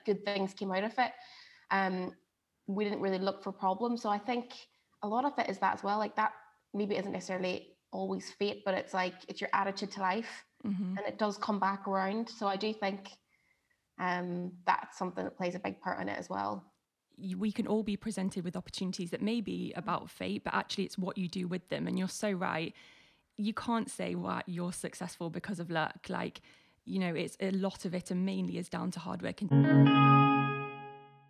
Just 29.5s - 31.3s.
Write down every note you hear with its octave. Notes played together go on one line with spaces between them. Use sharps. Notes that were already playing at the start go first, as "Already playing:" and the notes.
Already playing: C#3 A#3
D#4
G#4